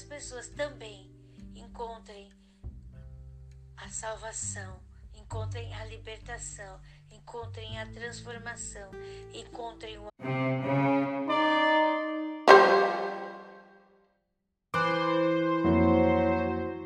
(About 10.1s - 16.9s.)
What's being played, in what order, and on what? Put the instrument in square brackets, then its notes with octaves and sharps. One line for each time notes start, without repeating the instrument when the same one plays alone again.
[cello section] C3
C#3
[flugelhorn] D#4 [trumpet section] D5 C6
[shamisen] F3 G3 C5
[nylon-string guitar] E3 [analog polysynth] C5 [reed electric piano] D6 F#6
[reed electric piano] F2 A#3 E4 [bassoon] F#3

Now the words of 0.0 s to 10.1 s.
pessoas também encontrem a salvação, encontrem a libertação, encontrem a transformação, encontrem o